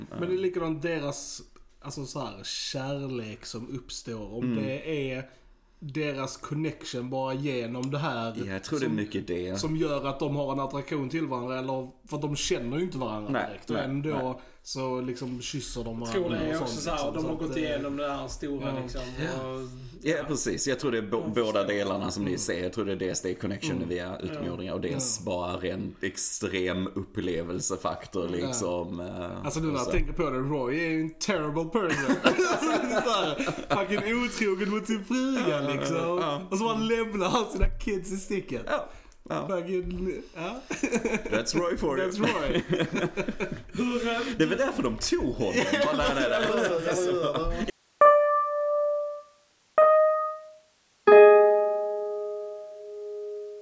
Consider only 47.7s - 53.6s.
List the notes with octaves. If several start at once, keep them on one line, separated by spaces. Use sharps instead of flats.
D5
D#5
G#4 D#5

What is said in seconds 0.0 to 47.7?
Men det är likadant deras alltså så här, kärlek som uppstår. Om Mm. det är deras connection bara genom det här. Ja, jag tror det är som, mycket det. Som gör att de har en attraktion till varandra. Eller för att de känner ju inte varandra Nej, direkt. Och nej, ändå nej. Så liksom kysser de Jag varandra. tror det är också sånt, så här, liksom. de har gått igenom det här stora Ja. liksom. Och, Ja, precis. Jag tror det är bo- Jag båda delarna som Mm. ni ser. Jag tror det är dels det är connection via utomjordingar och dels bara ren extrem upplevelsefaktor liksom. eh, Alltså nu när jag tänker på det, Roy är ju en terrible person. fucking otrogen mot sin fruga liksom. ja. Och så bara lämnar han sina kids i sticket. Ja, ja. Fucking, ja. That's Roy for you. That's Roy. Det är väl därför de tog honom. Bara, nej, nej, nej.